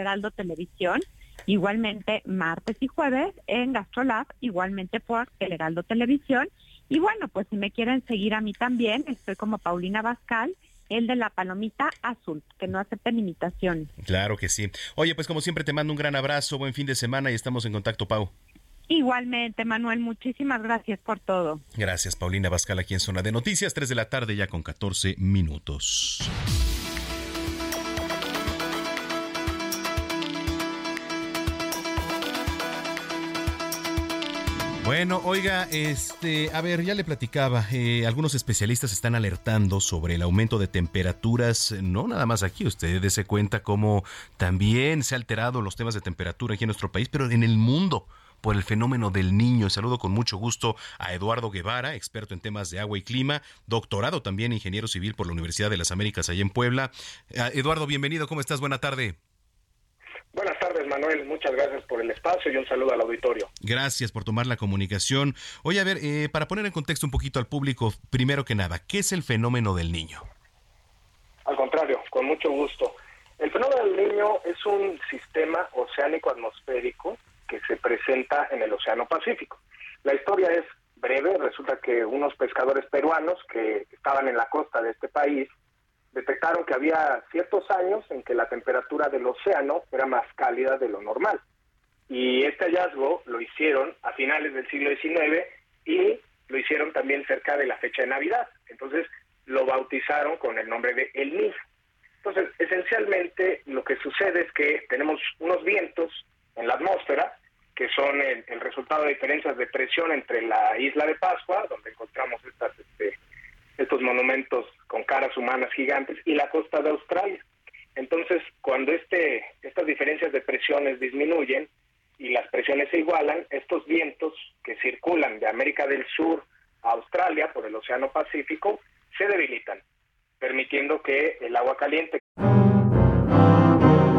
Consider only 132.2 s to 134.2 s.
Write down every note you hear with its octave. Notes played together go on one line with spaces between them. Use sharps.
G2 B2 G3 G#3
B1 F#2 C3 F3 A3
G#2 D3 E3 F3 C4
F#2 C3 D#3 F#3 C4